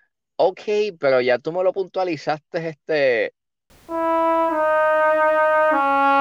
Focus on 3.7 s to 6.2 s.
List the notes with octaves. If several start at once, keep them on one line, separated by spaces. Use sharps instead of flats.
E4
D#4
C#4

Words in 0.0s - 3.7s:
ok, pero ya tú me lo puntualizaste este,